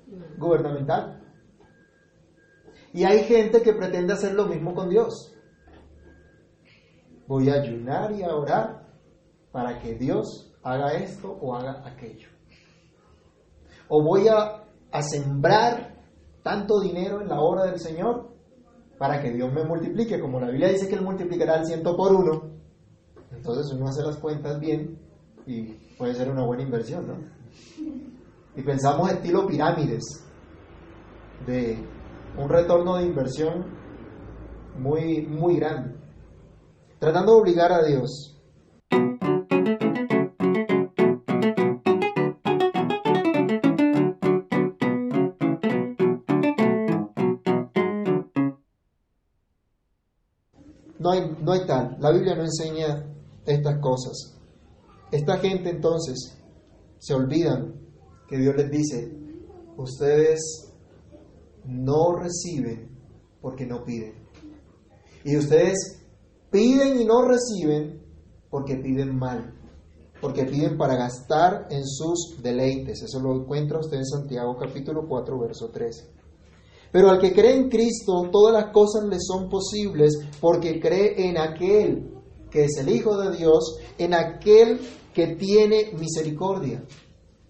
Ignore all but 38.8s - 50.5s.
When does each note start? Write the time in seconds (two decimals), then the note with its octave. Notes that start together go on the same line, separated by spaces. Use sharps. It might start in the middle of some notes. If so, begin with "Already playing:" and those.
38.92 C#2 B2 F#3 B3
39.22 F#2 D3 F#3
39.51 C#2 C#3 F#3 C#4
39.66 A3
39.80 C#2 C#3 E3 A3
39.95 B3
40.10 D2 C#3 F#3 A3
40.40 F#2 C#3 F#3
40.55 A3
40.69 F#2 C#3 F#3 G#3
40.99 E2 B2 F#3 A3
41.28 C#2 B2 F#3
41.42 A3
41.57 C#2 B2 F#3 B3
41.86 G#2 F#4
41.90 F#3
42.02 G#4
42.16 D2 D3 F#3 B4
42.45 F#2 D3 F#3 G#4
42.60 F#4
42.74 E2 B2 F#3 F#4
42.90 G#4
43.05 D2 D3 F#3 A4
43.15 F#4
43.25 E4
43.34 C#2 C#3 F#3 D4
43.49 A3
43.64 G#2 E3 C#4
43.78 D4
43.93 D2 D3 F#3
44.22 F#2 D3 F#3
44.52 F#2 D3 F#3 B3
44.82 C#2 B2 F#3 B3
45.11 D2 C#3 F#3
45.41 D2 C#3 E3
45.63 A3
45.70 C#2 B2 F#3 B3
46.00 E2 B2 F#3
46.29 D2 D3 F#3
46.43 D4
46.58 C#2 B2 F#3 A3
46.88 G#2 E3
47.17 C#2 B2 F#3
47.47 E2 B2 F#3
47.76 G#2 F#3 G#3
48.06 E2 D3 F#3
48.36 C#3